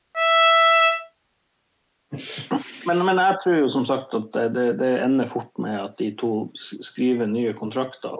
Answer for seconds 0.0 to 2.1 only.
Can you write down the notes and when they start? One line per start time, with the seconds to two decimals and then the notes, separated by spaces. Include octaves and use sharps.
0.17 E5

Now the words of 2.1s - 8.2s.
Men, men, jeg tror jo som sagt at det, det, ender fort med at de to skriver nye kontrakter.